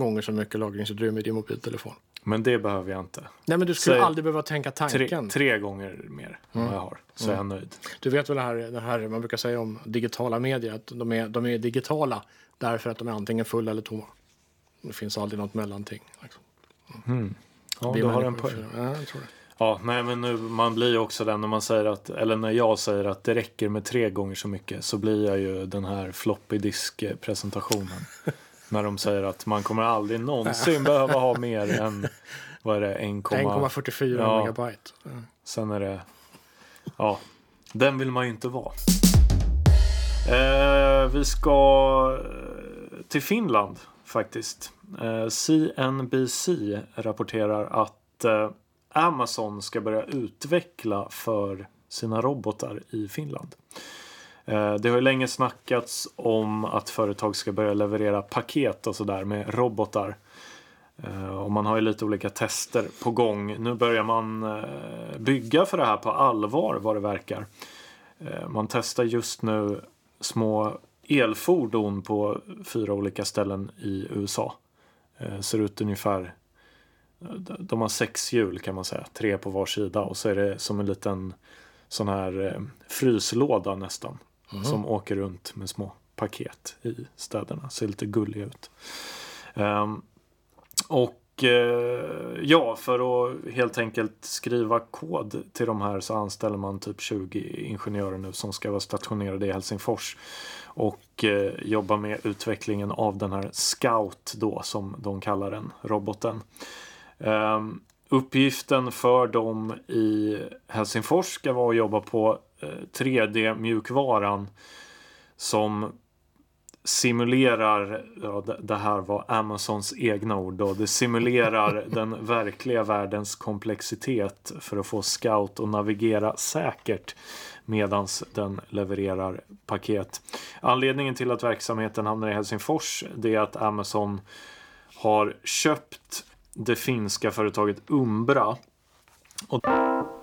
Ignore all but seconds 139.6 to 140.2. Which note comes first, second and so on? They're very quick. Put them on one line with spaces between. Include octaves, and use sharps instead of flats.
D5 C4 A#4 E4